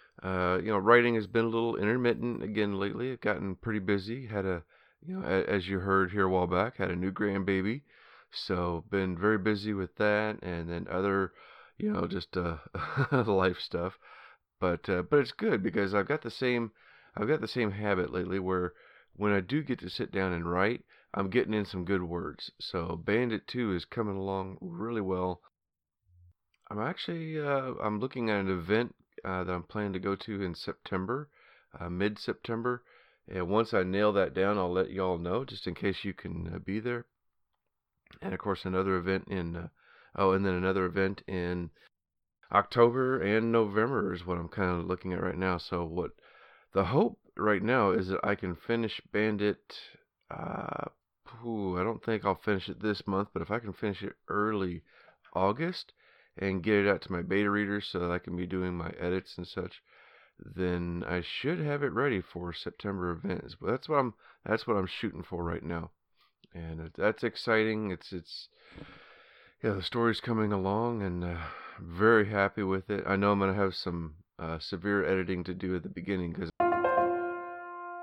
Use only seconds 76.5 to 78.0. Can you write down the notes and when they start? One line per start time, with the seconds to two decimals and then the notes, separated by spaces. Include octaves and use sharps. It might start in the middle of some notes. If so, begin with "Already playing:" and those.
76.60 F4
76.72 F4
76.84 C5
76.97 F4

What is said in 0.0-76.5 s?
uh, you know, writing has been a little intermittent again lately. I've gotten pretty busy. Had a, you know, as you heard here a while back, had a new grandbaby, so been very busy with that, and then other, you know, just uh, life stuff. But uh, but it's good because I've got the same, I've got the same habit lately where when I do get to sit down and write, I'm getting in some good words. So Bandit 2 is coming along really well. I'm actually uh, I'm looking at an event uh, that I'm planning to go to in September, uh, mid September. And once I nail that down, I'll let y'all know, just in case you can uh, be there. And of course, another event in uh, oh, and then another event in October and November is what I'm kind of looking at right now. So what the hope right now is that I can finish Bandit. Uh, ooh, I don't think I'll finish it this month, but if I can finish it early August, and get it out to my beta readers so that I can be doing my edits and such, then I should have it ready for September events. But that's what I'm that's what I'm shooting for right now, and that's exciting. It's it's yeah, the story's coming along, and uh, very happy with it. I know I'm gonna have some uh, severe editing to do at the beginning because